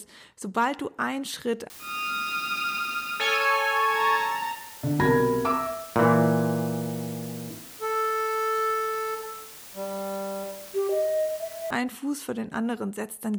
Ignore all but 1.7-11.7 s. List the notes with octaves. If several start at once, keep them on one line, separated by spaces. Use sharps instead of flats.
D#6 F6
A4 C#5 G#5
A5 A#5
D3
B1 C3 A#4 B5 G#6 A#6
E5 D6 E6
A#2 E3
A4
G3
G4
D#5
E5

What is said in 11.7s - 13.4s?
einen Fuß vor den anderen setzt, dann